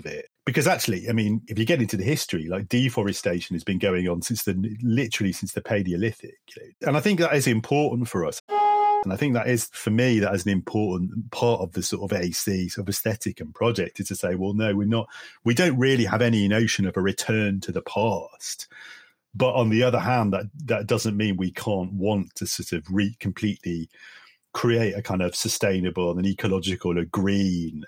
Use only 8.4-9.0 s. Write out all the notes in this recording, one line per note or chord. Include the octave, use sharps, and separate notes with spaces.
G#4